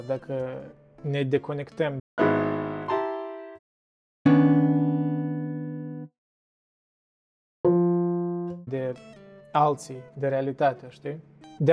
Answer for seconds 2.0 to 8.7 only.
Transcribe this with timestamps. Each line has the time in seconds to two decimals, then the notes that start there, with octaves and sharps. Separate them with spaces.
2.18 G#1 G#2 G#3 B3 E4 F#6
2.88 E4 G4 A5 A#5 C6
4.26 D#3 B3 C#4 D4
7.65 F3